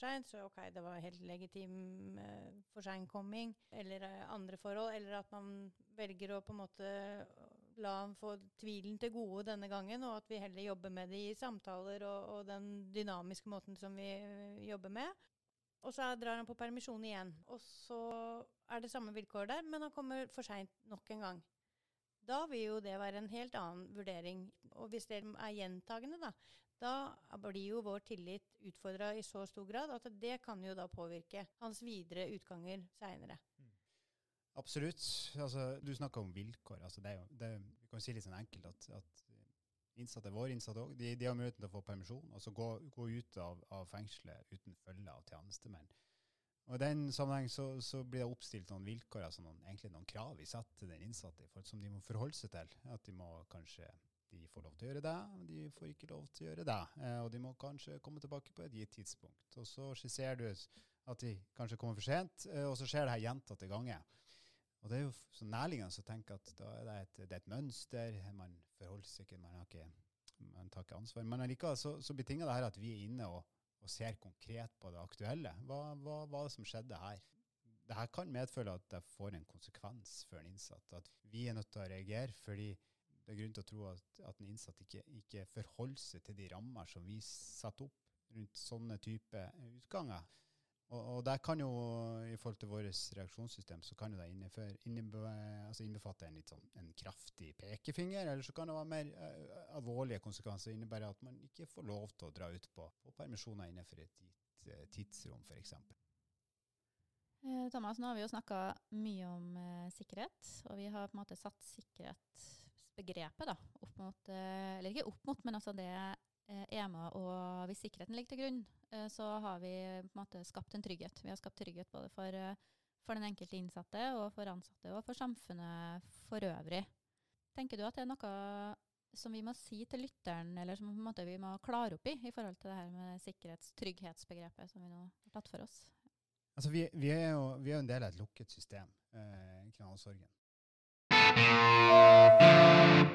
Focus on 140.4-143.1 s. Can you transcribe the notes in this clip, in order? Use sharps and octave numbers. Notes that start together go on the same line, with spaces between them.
B3 A4
A#2
E5
D3 F3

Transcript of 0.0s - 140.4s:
sein, så ok, det var helt legitim for forseinkomming eller andre forhold. Eller at man velger å på en måte la han få tvilen til gode denne gangen, og at vi heller jobber med det i samtaler og, og den dynamiske måten som vi jobber med. Og så drar han på permisjon igjen. Og så er det samme vilkår der, men han kommer for seint nok en gang. Da vil jo det være en helt annen vurdering. Og hvis det er gjentagende, da, da blir jo vår tillit utfordra i så stor grad at det kan jo da påvirke hans videre utganger seinere. Mm. Absolutt. Altså, du snakker om vilkår. Altså, det er jo, det, vi kan si litt sånn enkelt at, at innsatte, våre innsatte òg, de, de, har muligheten til å få permisjon og så gå, gå ut av, av, fengselet uten følge av tjenestemenn. Og I den sammenheng så, så, blir det oppstilt noen vilkår, altså noen, egentlig noen krav vi setter til den innsatte som de må forholde seg til. At de må kanskje de får lov til å gjøre det, men de får ikke lov til å gjøre det. Eh, og de må kanskje komme tilbake på et gitt tidspunkt. Og så skisserer du at de kanskje kommer for sent, eh, og så skjer det her gjentatte ganger. Og det er jo så nærliggende å tenke at er det et, det er et mønster. Man forholder seg ikke, man, ikke, man tar ikke ansvar. Men allikevel så, så betinger det her at vi er inne og, og ser konkret på det aktuelle. Hva, hva var det som skjedde her? Dette kan medføre at det får en konsekvens for en innsatt. At vi er nødt til å reagere fordi det er grunn til å tro at, at en innsatt ikke, ikke forholder seg til de rammer som vi setter opp rundt sånne type utganger. Og, og der kan jo, i forhold til vårt reaksjonssystem, så kan jo det altså innbefatte en litt sånn en kraftig pekefinger, eller så kan det være mer uh, alvorlige konsekvenser. innebære at man ikke får lov til å dra ut på, på permisjoner innenfor et gitt uh, tidsrom, f.eks. Eh, Thomas, nå har vi jo snakka mye om uh, sikkerhet, og vi har på en måte satt sikkerhetsbegrepet da, opp mot Eller ikke opp mot, men altså det EMA og hvis sikkerheten ligger til grunn, så har vi på en måte skapt en trygghet. Vi har skapt trygghet både for, eh, for den enkelte innsatte og for ansatte, og for samfunnet for øvrig. Tenker du at det er noe som vi må si til lytteren, eller som vi må klare opp i, i forhold til det her med sikkerhetstrygghetsbegrepet som vi nå har tatt for oss? Altså, vi, vi, er jo vi er en del av et lukket system, eh, kriminalomsorgen.